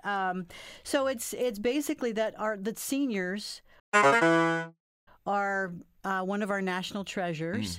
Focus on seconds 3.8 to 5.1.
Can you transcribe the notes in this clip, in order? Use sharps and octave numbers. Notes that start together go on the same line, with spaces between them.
G#3
C#3
A#3
E3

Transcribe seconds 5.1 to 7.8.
are uh, one of our national treasures.